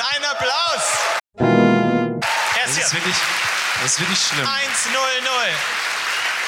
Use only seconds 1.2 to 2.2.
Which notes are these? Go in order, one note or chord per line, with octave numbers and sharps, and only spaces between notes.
B2 D#3 E3 G#3 A#3 B3 F4